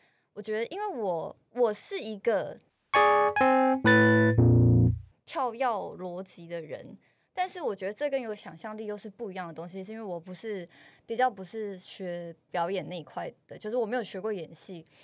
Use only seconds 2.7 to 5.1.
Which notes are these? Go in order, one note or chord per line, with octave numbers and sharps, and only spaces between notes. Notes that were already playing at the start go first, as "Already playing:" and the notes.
G#4 D5 G#5 C#6
C4 G#5
A2 B4 A6
A#1 F2 A#2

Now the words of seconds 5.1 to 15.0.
跳跃逻辑的人，但是我觉得这跟有想象力又是不一样的东西，是因为我不是比较不是学表演那一块的，就是我没有学过演戏，